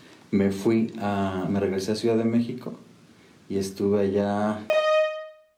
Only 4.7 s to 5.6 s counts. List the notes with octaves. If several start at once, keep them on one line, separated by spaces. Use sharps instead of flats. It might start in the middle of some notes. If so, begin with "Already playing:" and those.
Already playing: D#5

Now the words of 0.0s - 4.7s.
me fui a, me regresé a Ciudad de México. Y estuve allá,